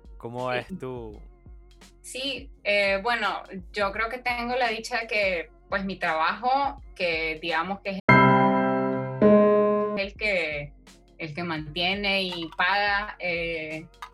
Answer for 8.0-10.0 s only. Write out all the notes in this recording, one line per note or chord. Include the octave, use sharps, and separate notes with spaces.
C3 G3 B5 E6 G6 C7
G#3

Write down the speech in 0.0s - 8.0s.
¿Cómo es tu...? Sí, eh, bueno, yo creo que tengo la dicha de que pues mi trabajo, que digamos que es